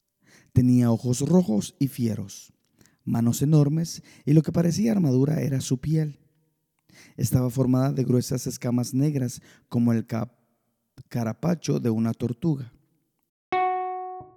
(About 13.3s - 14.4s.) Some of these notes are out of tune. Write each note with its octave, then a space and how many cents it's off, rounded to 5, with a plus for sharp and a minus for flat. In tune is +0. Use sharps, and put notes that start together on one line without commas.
F#4 -5